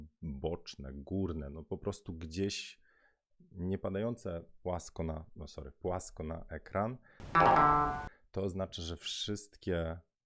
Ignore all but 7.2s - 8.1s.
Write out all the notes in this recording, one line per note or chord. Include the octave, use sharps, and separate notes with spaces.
E3
F2
A#2
F2
D3